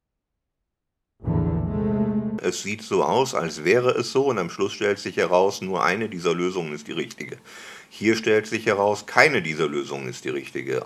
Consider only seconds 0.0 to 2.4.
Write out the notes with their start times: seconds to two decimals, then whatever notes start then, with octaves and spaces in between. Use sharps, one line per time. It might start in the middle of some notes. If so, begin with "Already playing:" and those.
1.23 A#1 E2 A2 D3
1.64 C3 G#3 A3